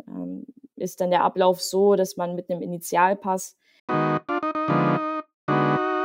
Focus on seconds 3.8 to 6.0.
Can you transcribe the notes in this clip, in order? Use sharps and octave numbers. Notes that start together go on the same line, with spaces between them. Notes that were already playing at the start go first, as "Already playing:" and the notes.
D#3 G#3 B3 D#4 F#4
D4 F4
D#4
D#4
D3 F3 G#3 B3
D3 G#3 B3 D#4 F#4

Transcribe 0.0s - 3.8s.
Ähm, ist dann der Ablauf so, dass man mit einem Initialpass